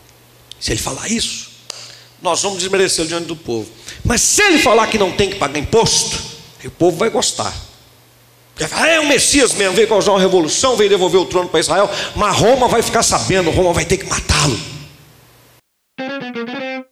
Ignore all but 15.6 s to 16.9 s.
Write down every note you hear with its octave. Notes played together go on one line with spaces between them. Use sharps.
C4
C#4
B3
A#3
B3
C#4
C4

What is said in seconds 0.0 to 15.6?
Se ele falar isso, nós vamos desmerecê-lo diante do povo. Mas se ele falar que não tem que pagar imposto, o povo vai gostar. Vai falar, é o Messias mesmo, veio causar uma revolução, veio devolver o trono para Israel, mas Roma vai ficar sabendo, Roma vai ter que matá-lo.